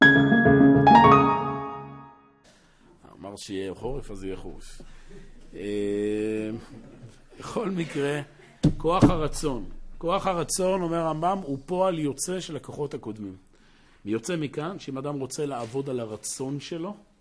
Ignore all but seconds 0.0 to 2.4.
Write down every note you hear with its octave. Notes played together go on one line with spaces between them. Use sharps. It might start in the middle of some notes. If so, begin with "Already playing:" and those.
C#3 G#6
C#2
A#3
C#2
C#3
C#2
G#5
A#3 A#5
C#2 C#6
D#6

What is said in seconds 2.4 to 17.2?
אמר שיהיה חורף, אז יהיה חורף. אה, בכל מקרה, כוח הרצון. כוח הרצון, אומר הרמב"ם, הוא פועל יוצא של הכוחות הקודמים. יוצא מכאן, שאם אדם רוצה לעבוד על הרצון שלו,